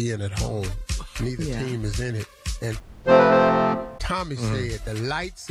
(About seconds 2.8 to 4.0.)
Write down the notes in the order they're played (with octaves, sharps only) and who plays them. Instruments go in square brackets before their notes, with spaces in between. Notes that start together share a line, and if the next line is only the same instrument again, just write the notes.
[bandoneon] C3 F3 A3 C4 C5
B4
C5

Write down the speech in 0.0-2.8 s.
being at home. Neither Yeah. team is in it. And